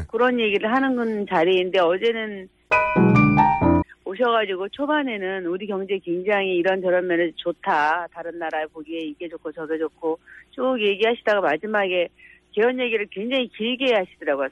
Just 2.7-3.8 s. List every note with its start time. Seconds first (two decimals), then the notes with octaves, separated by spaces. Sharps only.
2.71 D#5 B5 F#6 D7 D#7
2.96 B2 E3 F#3 G#3
3.13 C#2 D3 D6 D7
3.37 G5 A5 A#5
3.61 F2 D4 E4